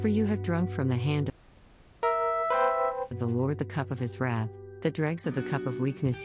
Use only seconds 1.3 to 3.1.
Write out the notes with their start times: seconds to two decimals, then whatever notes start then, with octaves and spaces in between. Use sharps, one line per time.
2.03 A#4 E5
2.50 B4 C5 G5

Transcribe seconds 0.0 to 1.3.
for you have drunk from the hand